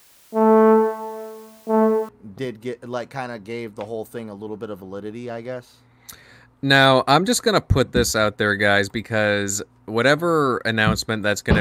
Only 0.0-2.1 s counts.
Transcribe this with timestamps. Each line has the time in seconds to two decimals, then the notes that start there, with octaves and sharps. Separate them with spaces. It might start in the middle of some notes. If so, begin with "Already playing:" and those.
0.35 A3
1.68 A3